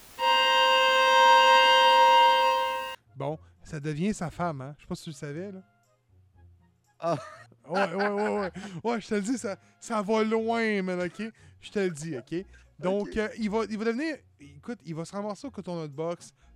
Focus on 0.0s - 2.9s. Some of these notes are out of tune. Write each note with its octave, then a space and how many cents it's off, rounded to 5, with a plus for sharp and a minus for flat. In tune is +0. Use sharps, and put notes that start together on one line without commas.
C5 +0 A#5 +15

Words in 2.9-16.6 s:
Bon, ça devient sa femme, hein. Je sais pas si tu le savais, là. Ah. Ouais, ouais, ouais, ouais. Ouais, je te le dis, ça, ça va loin, man, ok? Je te le dis, ok? Donc, euh, il, va, il va devenir. Écoute, il va se ramasser au coton de boxe